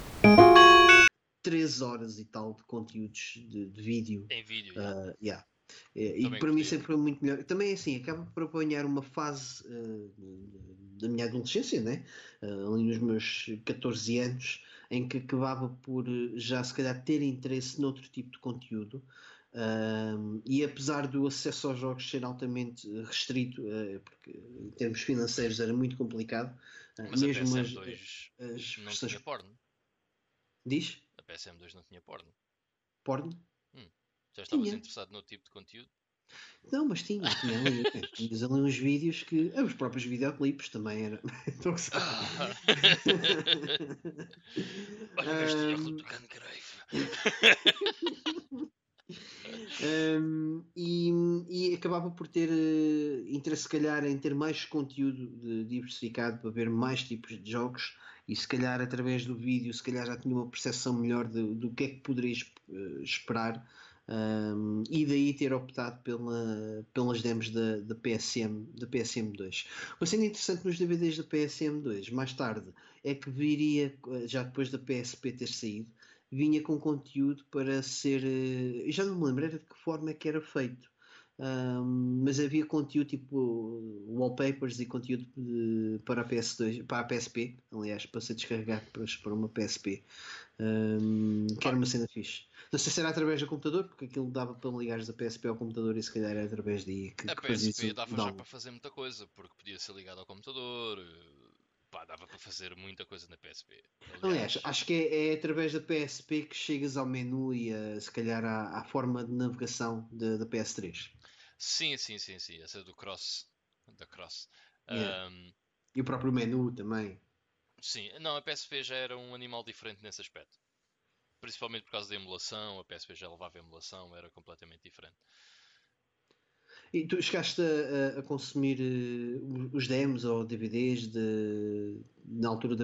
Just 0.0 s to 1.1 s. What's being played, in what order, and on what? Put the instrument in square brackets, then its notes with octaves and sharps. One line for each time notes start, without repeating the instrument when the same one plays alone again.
[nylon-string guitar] G#3 [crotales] D7
[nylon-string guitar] F4 F#4 G#4
[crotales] C#6 G#6 F#7
F#6 C#7 E7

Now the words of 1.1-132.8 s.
3 horas e tal de conteúdos de, de vídeo. Em vídeo, uh, yeah. É, e para mim sempre foi muito melhor. Também é assim, acaba por apanhar uma fase uh, da minha adolescência, né? Uh, ali nos meus 14 anos, em que acabava por já se calhar ter interesse noutro tipo de conteúdo. Uh, e apesar do acesso aos jogos ser altamente restrito, porque em termos financeiros era muito complicado, Mas mesmo a PS2 as, as não tinha porno. Diz? A PSM2 não tinha porno. Porno? Hum. Já estavas tinha. interessado no tipo de conteúdo? Não, mas tinha, tinha ali, tinhas ali uns vídeos que. Ah, os próprios videoclipes também era. Estou a gostar. um, e, e acabava por ter uh, interesse, se calhar, em ter mais conteúdo diversificado para ver mais tipos de jogos e se calhar através do vídeo se calhar já tinha uma percepção melhor de, do que é que poderia uh, esperar um, e daí ter optado pela, pelas demos da, da, PSM, da PSM2. O sendo interessante nos DVDs da PSM2, mais tarde, é que viria, já depois da PSP ter saído, vinha com conteúdo para ser. Eh, já não me lembro era de que forma é que era feito. Um, mas havia conteúdo tipo wallpapers e conteúdo de, para a PS2, para a PSP, aliás, para ser descarregado para, para uma PSP, um, que era uma cena fixe. Não sei se era através do computador, porque aquilo dava para ligares a PSP ao computador e se calhar era através de que, a que PSP dava já para fazer muita coisa, porque podia ser ligado ao computador, pá, dava para fazer muita coisa na PSP. Aliás, Aliás acho que é, é, através da PSP que chegas ao menu e a, se calhar à, à forma de navegação da PS3. Sim, sim, sim, sim. Essa é do Cross. Da Cross. Yeah. Um, e o próprio menu também. Sim, não, a PSP já era um animal diferente nesse aspecto. Principalmente por causa da emulação, a PSP já levava emulação, era completamente diferente. E tu chegaste a, a consumir uh, os demos ou DVDs de, na altura da